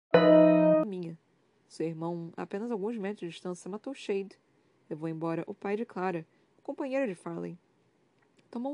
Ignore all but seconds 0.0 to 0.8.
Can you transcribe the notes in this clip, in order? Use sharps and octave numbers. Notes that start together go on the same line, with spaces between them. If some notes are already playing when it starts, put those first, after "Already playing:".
F3 D#4 B4 D#5 E5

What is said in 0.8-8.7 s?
minha. Seu irmão, a apenas alguns metros de distância, matou Shade, Levou embora o pai de Clara, o companheiro de Farley. Tomou